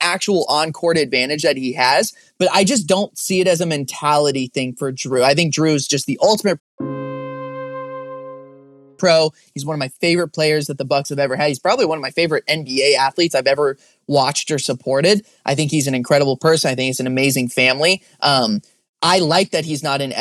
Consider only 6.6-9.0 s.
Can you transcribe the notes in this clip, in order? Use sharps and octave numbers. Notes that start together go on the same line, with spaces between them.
C#3 C5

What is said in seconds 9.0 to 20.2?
pro. He's one of my favorite players that the Bucks have ever had. He's probably one of my favorite NBA athletes I've ever watched or supported. I think he's an incredible person. I think he's an amazing family. Um, I like that he's not an